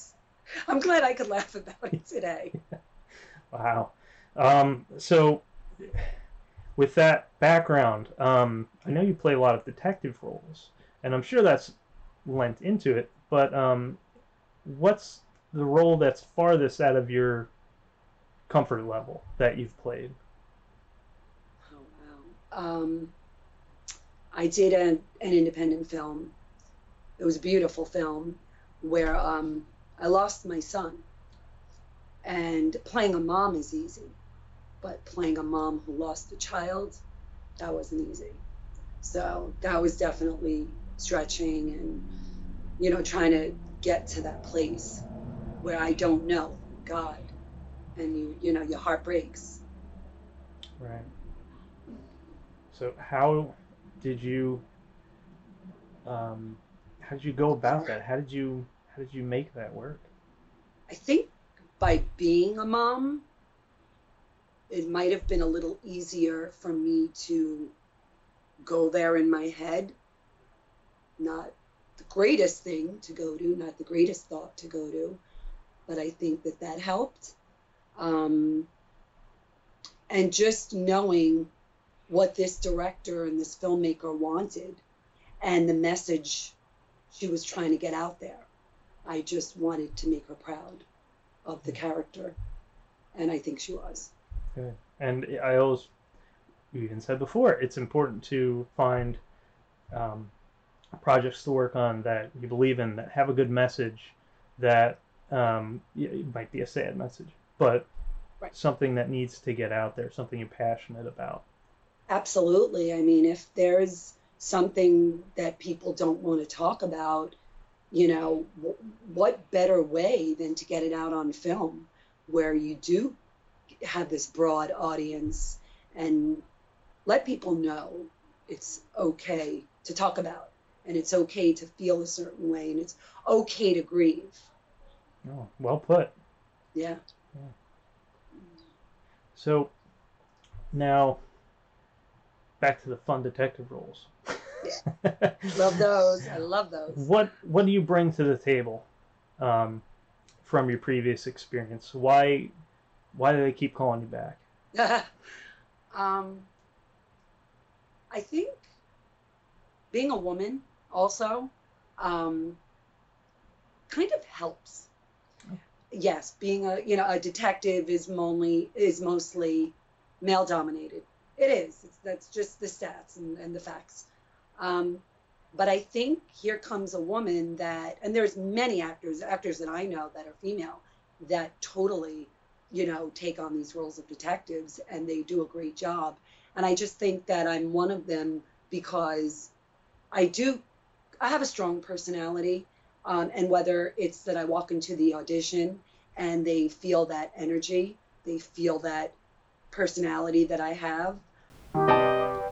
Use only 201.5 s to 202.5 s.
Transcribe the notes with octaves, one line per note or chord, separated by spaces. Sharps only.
D#3 G4
C3 B4 D5 D#5 G5 A5